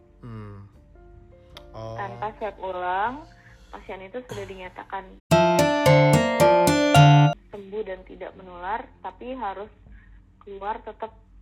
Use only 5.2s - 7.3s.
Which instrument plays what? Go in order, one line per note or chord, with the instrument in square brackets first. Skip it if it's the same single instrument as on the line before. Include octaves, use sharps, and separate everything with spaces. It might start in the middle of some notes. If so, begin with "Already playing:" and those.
[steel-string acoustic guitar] F3 [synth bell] E5
[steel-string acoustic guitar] D4 [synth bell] D5
[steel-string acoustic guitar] D3 [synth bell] C5
[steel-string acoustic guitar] A#3
[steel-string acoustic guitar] F3 [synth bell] D5
[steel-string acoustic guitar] D4
[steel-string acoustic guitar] D3 [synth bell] F5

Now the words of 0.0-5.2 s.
Hmm. Oh, Tanpa swab ulang, pasien itu sudah dinyatakan